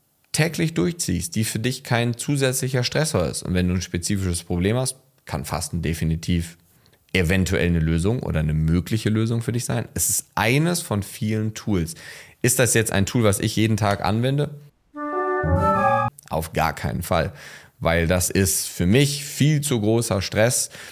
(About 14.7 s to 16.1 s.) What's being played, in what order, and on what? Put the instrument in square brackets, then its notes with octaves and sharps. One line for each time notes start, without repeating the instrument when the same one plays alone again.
[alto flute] D4
[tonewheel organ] F#4
[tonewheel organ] F2 D3 E3 [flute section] C#4
[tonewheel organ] G3 [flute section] D5 A5 E6
[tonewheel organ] A#2 D#6 [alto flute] C#5 [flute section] G5 G#5 D6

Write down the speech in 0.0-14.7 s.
täglich durchziehst, die für dich kein zusätzlicher Stressor ist. Und wenn du ein spezifisches Problem hast, kann Fasten definitiv eventuell eine Lösung oder eine mögliche Lösung für dich sein. Es ist eines von vielen Tools. Ist das jetzt ein Tool, was ich jeden Tag anwende?